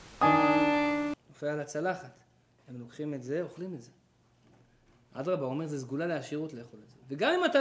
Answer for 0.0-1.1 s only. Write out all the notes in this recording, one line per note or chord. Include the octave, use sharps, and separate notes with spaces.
D#3 D4 G#5 D#6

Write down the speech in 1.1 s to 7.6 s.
נופל על הצלחת. הם לוקחים את זה, אוכלים את זה. אדרבה, הוא אומר, זה סגולה לעשירות לאכול את זה. וגם אם אתה